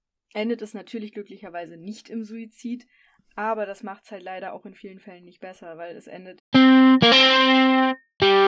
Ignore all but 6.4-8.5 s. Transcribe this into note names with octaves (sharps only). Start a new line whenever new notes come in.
C4
A#3
C4
G3